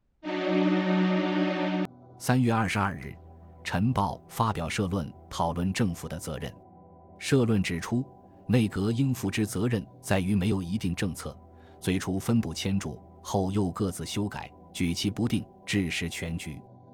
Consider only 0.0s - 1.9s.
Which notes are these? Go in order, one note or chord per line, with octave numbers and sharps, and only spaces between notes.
F#3 D4 D#4